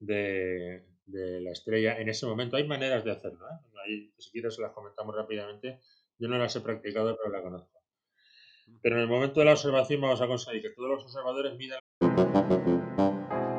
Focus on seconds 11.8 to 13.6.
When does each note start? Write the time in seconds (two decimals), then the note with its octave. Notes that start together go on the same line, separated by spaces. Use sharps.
12.01 F2 C3 E3 G#3 B3
12.17 F#2
12.34 G2
12.50 F#2
12.66 F2
12.98 G2
13.30 B2 G#3 C4 E4 G#4